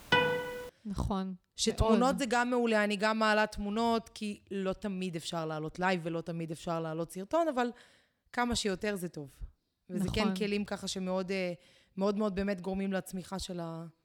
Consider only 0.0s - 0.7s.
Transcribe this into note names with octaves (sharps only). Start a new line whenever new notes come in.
B4